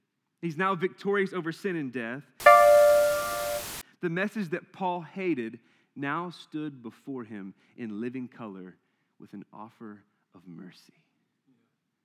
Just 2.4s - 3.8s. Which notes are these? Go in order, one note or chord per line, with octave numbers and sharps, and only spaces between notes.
D5 F5